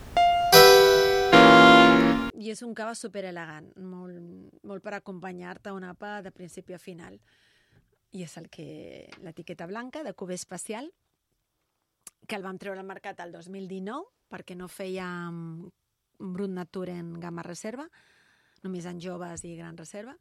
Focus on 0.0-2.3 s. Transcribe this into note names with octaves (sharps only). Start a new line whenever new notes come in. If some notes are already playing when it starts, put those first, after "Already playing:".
F5
G4 B4 E5 F#5
E3 A#3 C#4 F4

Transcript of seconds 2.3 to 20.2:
I és un cava super elegant, molt, molt per acompanyar-te a un apa de principi a final. I és el que l'etiqueta blanca de Cuber Especial, que el vam treure al mercat el 2019 perquè no fèiem Brut Nature en gamma reserva, només en joves i gran reserva,